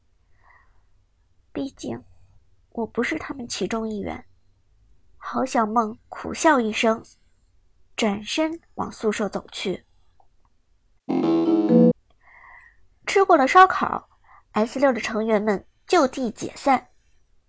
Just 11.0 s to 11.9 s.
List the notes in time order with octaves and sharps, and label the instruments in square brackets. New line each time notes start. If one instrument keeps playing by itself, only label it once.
[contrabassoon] F1
E2
[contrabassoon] G#2 [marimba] E4
[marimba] F3 A#3 B4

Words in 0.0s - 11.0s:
毕竟，我不是他们其中一员。郝小梦苦笑一声，转身往宿舍走去。